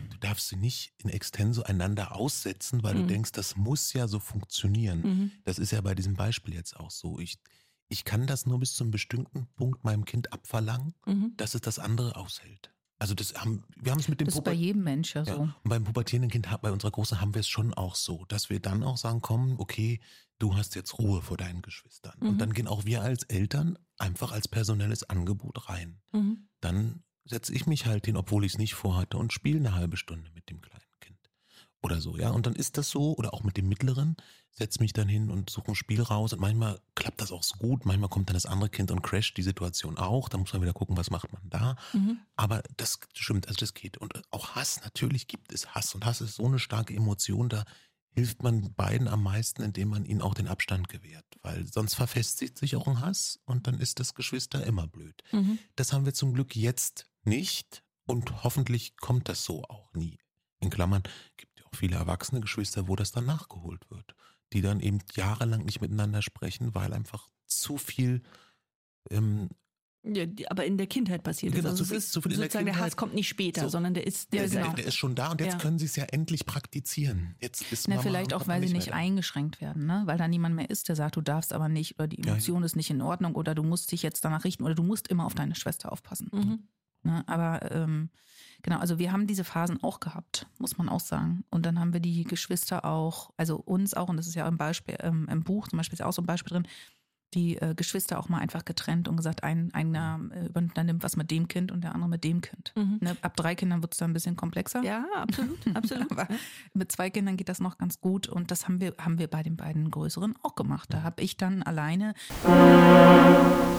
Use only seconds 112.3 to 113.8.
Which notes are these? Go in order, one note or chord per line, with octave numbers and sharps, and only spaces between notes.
F3 B3 C#4